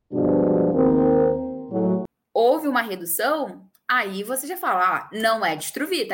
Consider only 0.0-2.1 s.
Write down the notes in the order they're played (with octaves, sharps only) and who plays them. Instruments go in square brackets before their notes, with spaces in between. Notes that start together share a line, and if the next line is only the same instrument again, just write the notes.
[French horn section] G2 B2 F3 G#3 D4
D#2 C4 A#4
A2 F#3 G#3